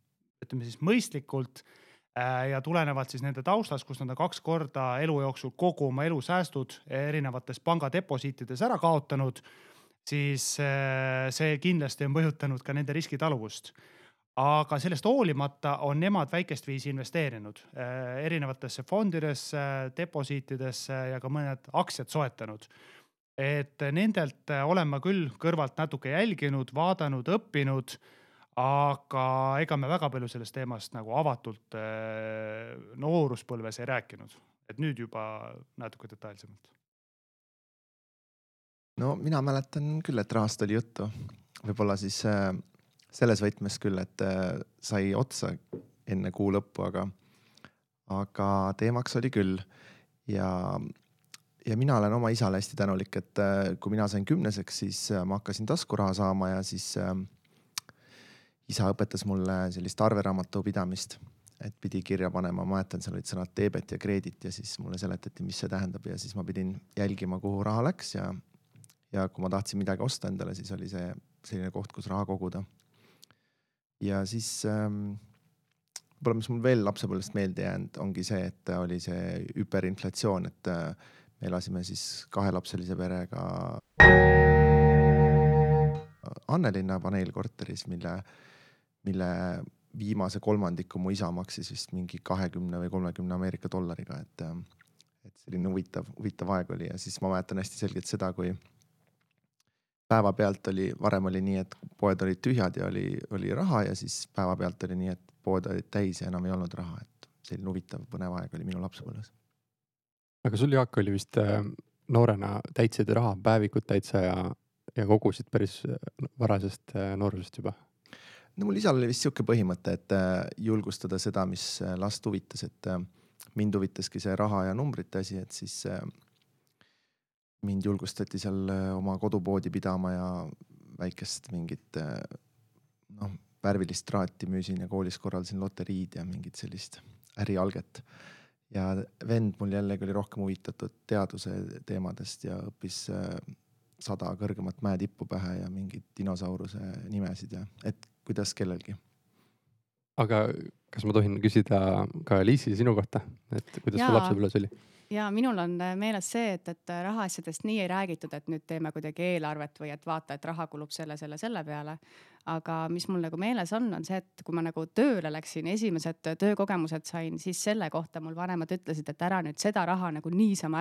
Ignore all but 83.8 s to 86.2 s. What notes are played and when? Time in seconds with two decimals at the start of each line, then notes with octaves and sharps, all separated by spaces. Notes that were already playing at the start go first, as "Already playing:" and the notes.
84.00 D2 A2 D#3 F#3 G#5 A#6